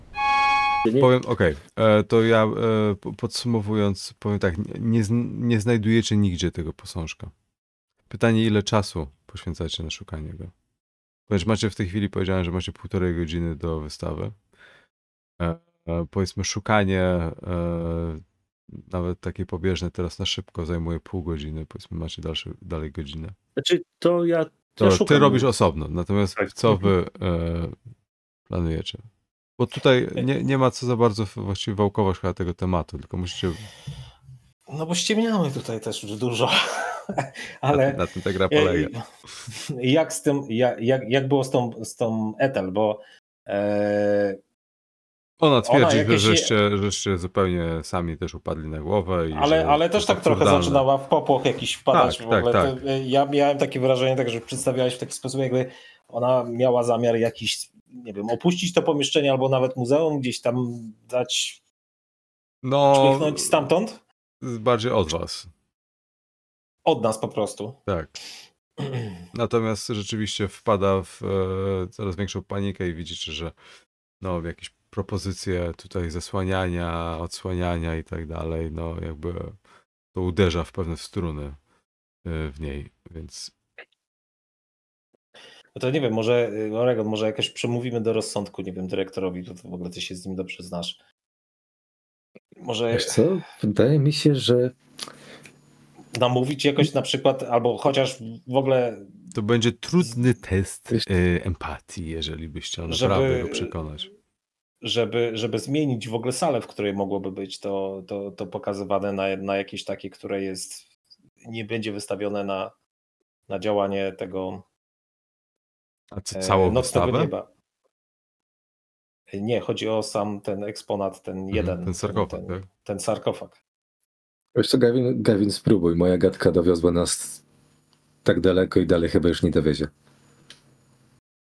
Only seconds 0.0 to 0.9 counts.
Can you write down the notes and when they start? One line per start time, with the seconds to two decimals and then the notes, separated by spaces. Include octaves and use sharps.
0.17 G#5 C#6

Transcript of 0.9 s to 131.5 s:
idę, powiem, okej, E, to ja e, po- podsumowując, powiem tak, nie, nie znajdujecie nigdzie tego posążka. Pytanie, ile czasu poświęcacie na szukanie go? Ponieważ macie w tej chwili, powiedziałem, że macie półtorej godziny do wystawy. E, e, powiedzmy, szukanie e, nawet takie pobieżne teraz na szybko zajmuje pół godziny, powiedzmy, macie dalszy, dalej godzinę. Znaczy, to ja, To ja ty robisz osobno, natomiast Tak. co wy e, planujecie? Bo tutaj nie, nie ma co za bardzo właściwie wałkować chyba tego tematu, tylko musicie. No bo ściemniamy tutaj też już dużo. Na, Ale na tym ta gra polega. jak z tym, jak, jak, było z tą, z tą Ethel, bo e, Ona twierdzi, jakieś- że żeście, żeście zupełnie sami też upadli na głowę. I ale, ale też tak trochę absurdalne. zaczynała w popłoch jakiś wpadać Tak, w ogóle. tak, e, ja miałem takie wrażenie, tak, że przedstawiałeś w taki sposób, jakby ona miała zamiar jakiś, nie wiem, opuścić to pomieszczenie albo nawet muzeum, gdzieś tam dać, No, stamtąd, bardziej od was. od nas po prostu. Tak. Natomiast rzeczywiście wpada w e, coraz większą panikę i widzicie, że no, jakieś propozycje tutaj zasłaniania, odsłaniania i tak dalej, no jakby to uderza w pewne struny e, w niej, więc No to nie wiem, może y, Oregon, może jakoś przemówimy do rozsądku, nie wiem, dyrektorowi, to, to w ogóle ty się z nim dobrze znasz. Może Wiesz co? Wydaje mi się, że namówić jakoś na przykład, albo chociaż w ogóle, to będzie trudny test Wiesz- e, empatii, jeżeli byś chciał Żeby- naprawdę go przekonać. Żeby, żeby zmienić w ogóle salę, w której mogłoby być to, to, to pokazywane na, na jakieś takie, które jest, nie będzie wystawione na, na działanie tego A co, e, całą nocnego wystawę? nieba. Nie, chodzi o sam ten eksponat, ten Mhm, jeden. ten sarkofag, ten, tak? ten sarkofag. wiesz co, Gavin, Gavin, spróbuj. Moja gadka dowiozła nas tak daleko i dalej chyba już nie dowiezie.